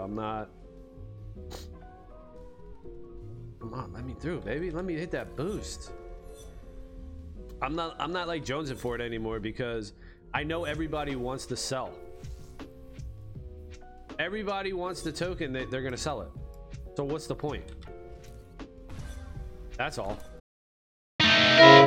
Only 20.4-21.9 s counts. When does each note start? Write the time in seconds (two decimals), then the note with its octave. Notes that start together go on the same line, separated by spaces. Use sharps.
21.20 A3 D#4
21.59 C#3 E4 A#4 C5 E5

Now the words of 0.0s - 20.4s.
I'm not. Come on, let me through, baby. Let me hit that boost. I'm not I'm not like jonesing for it anymore because I know everybody wants to sell. Everybody wants the token that they're gonna sell it. So what's the point? That's all.